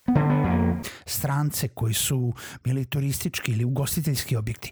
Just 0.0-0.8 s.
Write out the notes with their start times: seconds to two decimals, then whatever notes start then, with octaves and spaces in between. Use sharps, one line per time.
0.08 B3
0.15 D3
0.30 B3
0.44 F2
0.50 A#3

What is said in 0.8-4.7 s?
strance, koji su bili turistički ili ugostiteljski objekti.